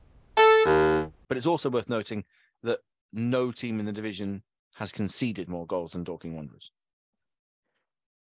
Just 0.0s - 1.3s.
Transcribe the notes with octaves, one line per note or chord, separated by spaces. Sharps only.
A4
D#2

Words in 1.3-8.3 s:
But it's also worth noting that no team in the division has conceded more goals than Dorking Wanderers.